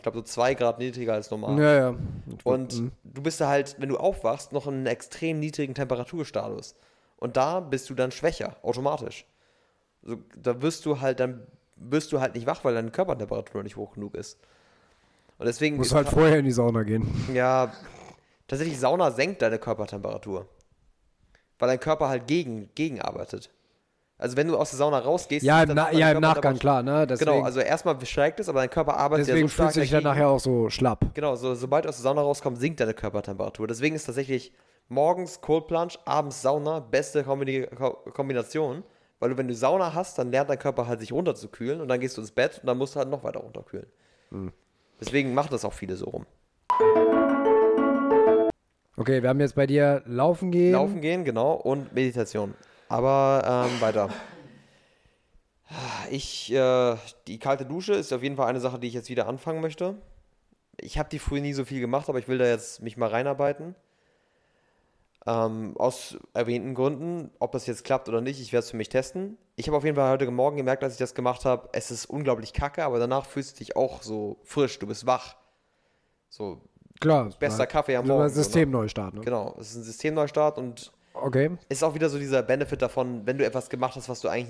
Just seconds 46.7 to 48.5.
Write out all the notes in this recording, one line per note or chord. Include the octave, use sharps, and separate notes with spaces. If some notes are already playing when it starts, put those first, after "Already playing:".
Already playing: B5
A4
E4
C#4
C#4
A4
E4
C#4
C#4
A4
E4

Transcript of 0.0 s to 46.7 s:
Ich glaube, so zwei Grad niedriger als normal. Ja, ja. Und Mhm. du bist da halt, wenn du aufwachst, noch in einem extrem niedrigen Temperaturstatus. Und da bist du dann schwächer, automatisch. So, da wirst du halt, dann wirst du halt nicht wach, weil deine Körpertemperatur nicht hoch genug ist. Und deswegen Musst halt vorher in die Sauna gehen. ja, tatsächlich Sauna senkt deine Körpertemperatur. Weil dein Körper halt gegen, gegenarbeitet. Also wenn du aus der Sauna rausgehst, Ja, im, Na ja, im Nachgang, klar, ne? Deswegen, Genau, also erstmal steigt es, aber dein Körper arbeitet deswegen ja so stark fühlst du dich dann dagegen. nachher auch so schlapp. Genau, so, sobald du aus der Sauna rauskommst, sinkt deine Körpertemperatur. Deswegen ist tatsächlich morgens Cold Plunge, abends Sauna beste Kombination. Weil du, wenn du Sauna hast, dann lernt dein Körper halt sich runterzukühlen und dann gehst du ins Bett und dann musst du halt noch weiter runterkühlen. Hm. Deswegen machen das auch viele so rum.